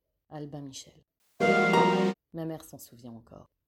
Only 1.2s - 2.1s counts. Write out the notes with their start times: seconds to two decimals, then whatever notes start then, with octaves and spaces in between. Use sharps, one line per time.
1.40 F3 G3 G#3 A#3 D#4 F#4 F5
1.73 F#3 A#3 C4 A#5